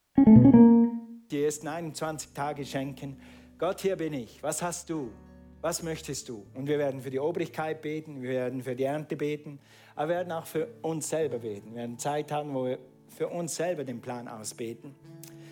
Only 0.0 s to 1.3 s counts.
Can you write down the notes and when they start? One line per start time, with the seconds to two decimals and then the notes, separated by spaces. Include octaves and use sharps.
0.18 C#4
0.27 A3
0.36 B2
0.45 C#4
0.54 A#3